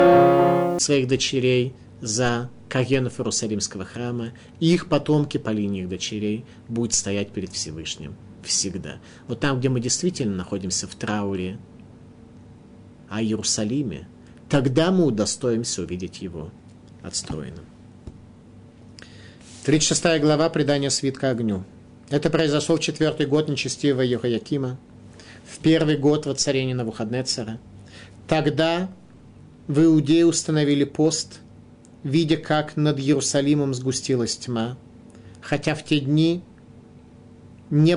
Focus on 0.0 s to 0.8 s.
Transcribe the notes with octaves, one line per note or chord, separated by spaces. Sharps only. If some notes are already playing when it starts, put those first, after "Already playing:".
Already playing: F3 C#4 F4
C#3
F3